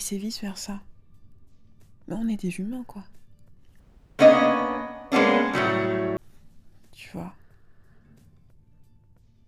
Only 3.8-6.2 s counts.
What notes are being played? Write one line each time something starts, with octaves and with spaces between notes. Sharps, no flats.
A#3 B3 C#4 D4 D#5
G#3 A#3 B3 C#4 D4
A2 C3 F#3 G3